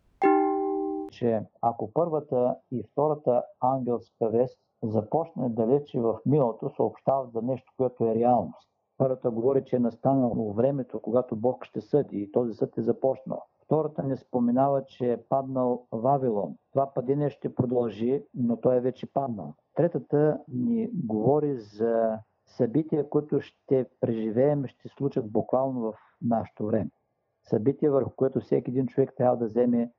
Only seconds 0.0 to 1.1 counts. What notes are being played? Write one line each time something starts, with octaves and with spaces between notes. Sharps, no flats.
D#4 G4 G5